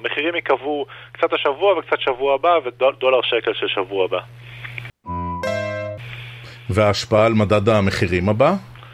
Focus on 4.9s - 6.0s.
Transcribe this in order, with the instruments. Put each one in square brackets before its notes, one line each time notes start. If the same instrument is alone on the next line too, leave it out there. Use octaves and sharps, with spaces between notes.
[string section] F2 [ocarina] B5
[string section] G#2 [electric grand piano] C5 E5 [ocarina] D#5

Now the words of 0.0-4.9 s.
המחירים ייקבעו קצת השבוע וקצת שבוע הבא, ודולר שקל של שבוע הבא.